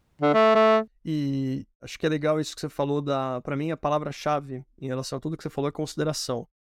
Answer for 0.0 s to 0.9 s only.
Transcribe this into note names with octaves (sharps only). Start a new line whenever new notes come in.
D3
A3
A3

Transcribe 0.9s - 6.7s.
E acho que é legal isso que você falou da, para mim a palavra-chave em relação a tudo que você falou é consideração.